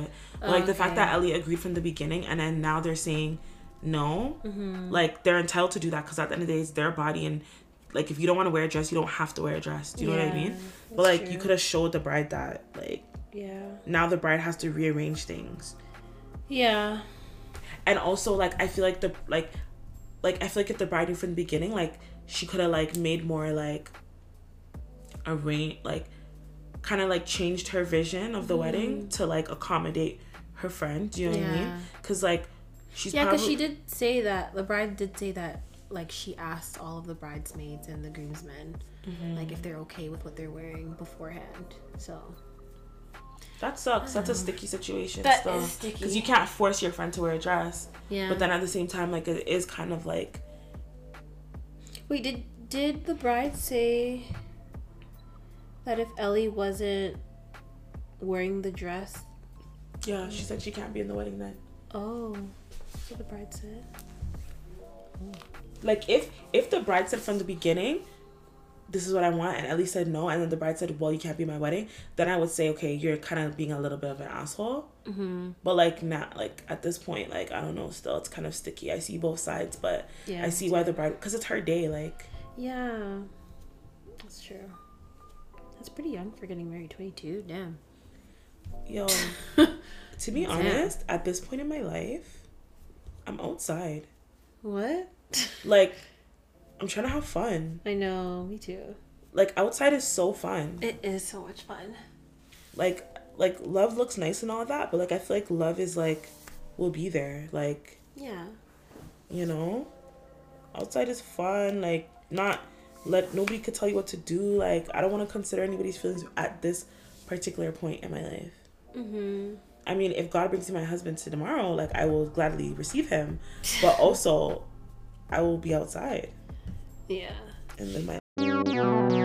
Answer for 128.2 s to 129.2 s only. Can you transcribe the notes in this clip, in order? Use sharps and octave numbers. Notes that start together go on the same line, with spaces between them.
G2 C#4
C#4
B2 B3
G3
A3
G3
F#3